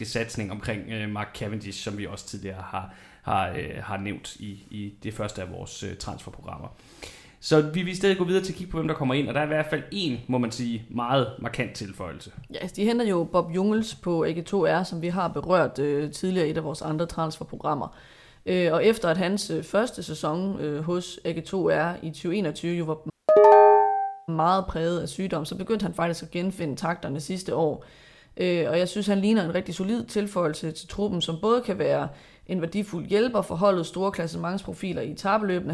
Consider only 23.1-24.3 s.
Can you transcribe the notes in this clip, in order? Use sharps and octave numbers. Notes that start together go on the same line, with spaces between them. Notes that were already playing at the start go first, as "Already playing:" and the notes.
D#5
G#4
A5
G5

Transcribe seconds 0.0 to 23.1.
satsning omkring øh, Mark Cavendish, som vi også tidligere har, har, øh, har nævnt i, i det første af vores øh, transferprogrammer. Så vi vil stadig gå videre til at kigge på, hvem der kommer ind, og der er i hvert fald en, må man sige, meget markant tilføjelse. Ja, altså, de henter jo Bob Jungels på AG2R, som vi har berørt øh, tidligere i et af vores andre transferprogrammer. Øh, og efter at hans øh, første sæson øh, hos AG2R i 2021 jo var